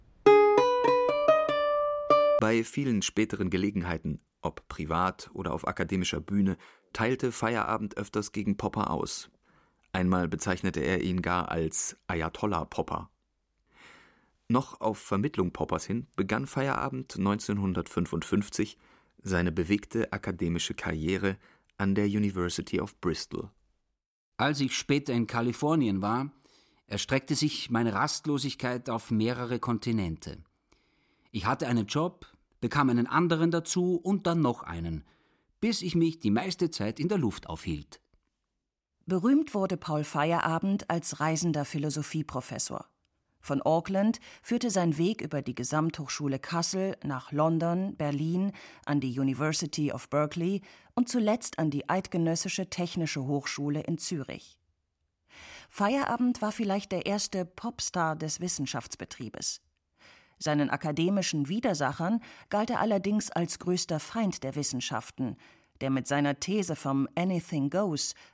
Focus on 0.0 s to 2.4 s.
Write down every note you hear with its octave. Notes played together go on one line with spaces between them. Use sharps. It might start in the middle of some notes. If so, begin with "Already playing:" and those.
G#4
B4
A#4
B4
D5
D#5
D5
D5